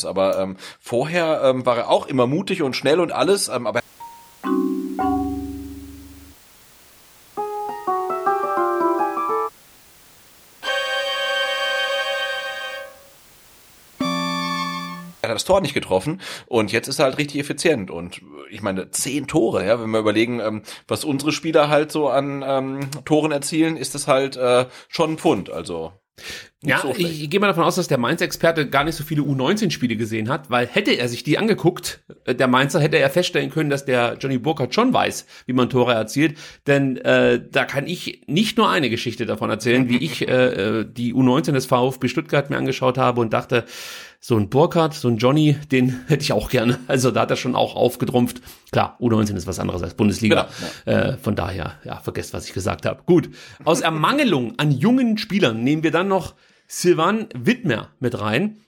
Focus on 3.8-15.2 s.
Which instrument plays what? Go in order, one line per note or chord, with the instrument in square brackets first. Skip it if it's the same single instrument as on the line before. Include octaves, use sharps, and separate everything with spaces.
[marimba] A#5
G3 C4 C#4 D#4 F#4
D2 G2 C#4 F#5
[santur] G#4
A#5
F#4
E5
G4
D5
F4
E4
G#5
D6
A4
[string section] C5 C#5 D#5 G5 G6
[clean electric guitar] F3 D5 [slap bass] C4 [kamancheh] A5 C#6 [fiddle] D6